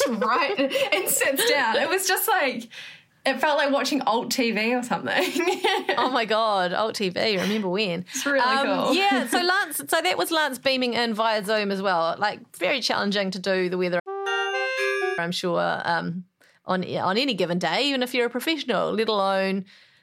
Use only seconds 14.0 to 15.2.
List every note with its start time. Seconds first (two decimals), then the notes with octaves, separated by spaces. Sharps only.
14.07 G4
14.26 A#4 G5 G6 F7
14.54 C5
14.78 G4 G#6 D7 D#7
15.02 F#4